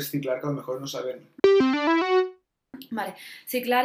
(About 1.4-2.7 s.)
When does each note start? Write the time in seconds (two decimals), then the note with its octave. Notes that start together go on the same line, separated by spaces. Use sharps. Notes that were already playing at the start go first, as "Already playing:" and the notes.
1.44 G4
1.60 C4
1.73 D4
1.87 E4
2.01 F#4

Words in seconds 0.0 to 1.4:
es ciclar, que a lo mejor no saben.